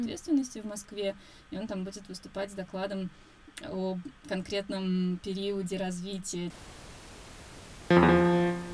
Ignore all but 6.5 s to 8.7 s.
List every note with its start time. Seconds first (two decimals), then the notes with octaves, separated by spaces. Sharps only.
7.90 F3
7.96 F2
8.02 E2
8.09 F3